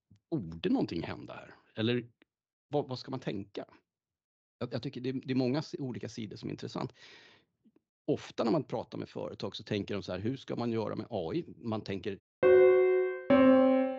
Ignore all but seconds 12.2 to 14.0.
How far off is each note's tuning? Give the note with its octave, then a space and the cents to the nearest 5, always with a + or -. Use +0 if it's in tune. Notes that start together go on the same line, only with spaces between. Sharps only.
F#4 +0 C5 -20
C4 +0 C#5 +25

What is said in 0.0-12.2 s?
borde någonting hända här? Eller vad, vad ska man tänka? Jag, jag tycker det, det är många olika sidor som är intressant. Ofta när man pratar med företag så tänker de så här, hur ska man göra med AI? Man tänker,